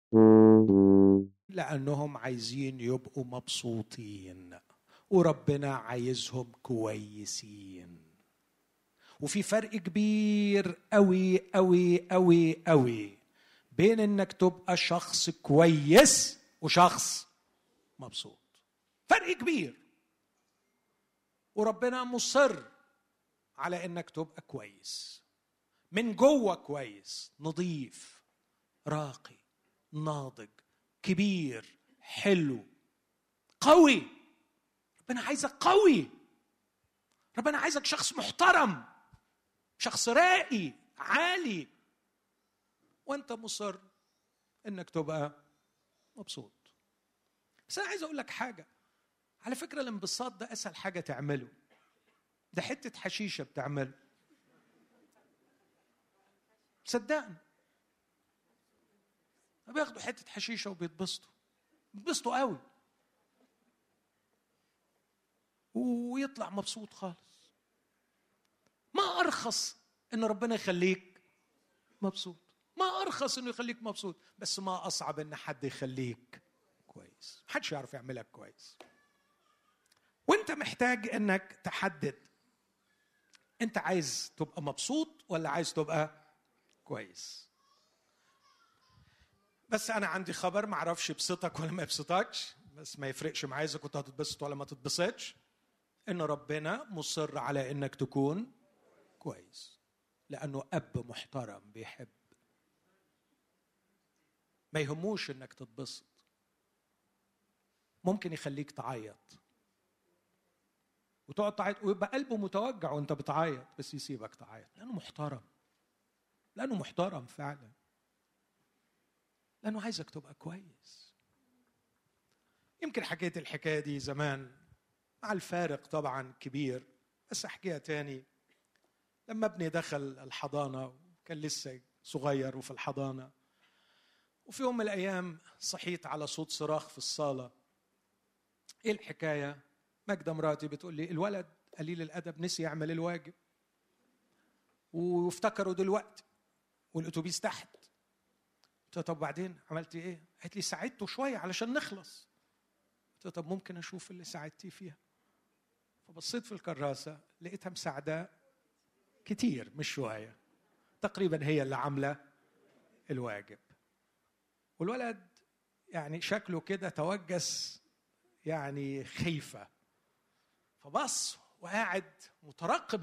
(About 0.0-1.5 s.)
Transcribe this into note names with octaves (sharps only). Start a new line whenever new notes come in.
A2
G2